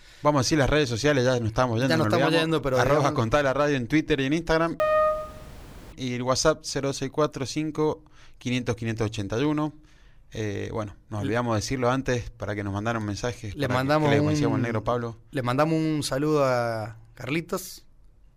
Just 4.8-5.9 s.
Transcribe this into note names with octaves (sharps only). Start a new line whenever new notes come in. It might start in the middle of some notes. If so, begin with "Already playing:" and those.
Already playing: D#5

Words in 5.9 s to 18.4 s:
Y el WhatsApp 0645 500 581. Eh, bueno, nos olvidamos de decirlo antes para que nos mandaran mensajes. Le mandamos le un, negro Pablo. Le mandamos un saludo a Carlitos.